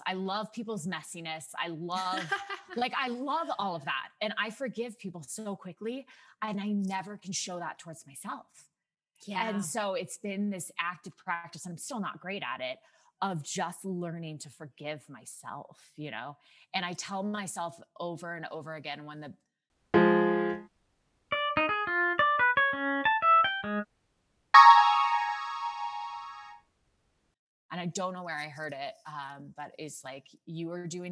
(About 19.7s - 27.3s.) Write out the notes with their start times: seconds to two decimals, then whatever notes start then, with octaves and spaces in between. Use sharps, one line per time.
19.94 F3 G#3
21.32 D5
21.57 D#4
21.69 G#4
21.87 F4
22.19 D5
22.39 B4
22.57 C#5
22.73 C#4
23.05 A5
23.22 E5
23.44 G5
23.64 G#3
24.54 G#5 A#5 C#6 D#6 E6 G#6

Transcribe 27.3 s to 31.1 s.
and I don't know where I heard it, um, but it's like you were doing